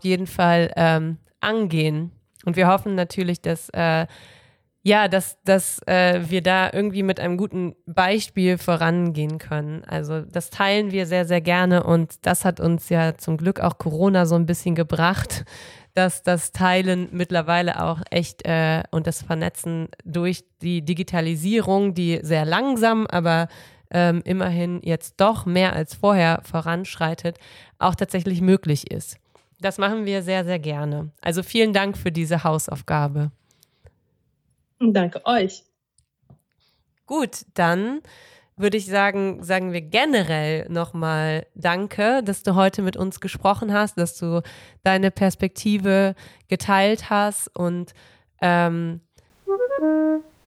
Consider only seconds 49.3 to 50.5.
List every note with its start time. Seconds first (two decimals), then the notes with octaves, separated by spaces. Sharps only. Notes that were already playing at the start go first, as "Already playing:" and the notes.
49.47 G4
49.58 B4
49.69 C#5
49.80 D#4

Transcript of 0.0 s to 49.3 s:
jeden Fall ähm, angehen. Und wir hoffen natürlich, dass äh, ja, dass, dass äh, wir da irgendwie mit einem guten Beispiel vorangehen können. Also das teilen wir sehr, sehr gerne und das hat uns ja zum Glück auch Corona so ein bisschen gebracht, dass das Teilen mittlerweile auch echt äh, und das Vernetzen durch die Digitalisierung, die sehr langsam, aber ähm, immerhin jetzt doch mehr als vorher voranschreitet, auch tatsächlich möglich ist. Das machen wir sehr, sehr gerne. Also vielen Dank für diese Hausaufgabe. Danke euch. Gut, dann würde ich sagen, sagen wir generell nochmal Danke, dass du heute mit uns gesprochen hast, dass du deine Perspektive geteilt hast und ähm,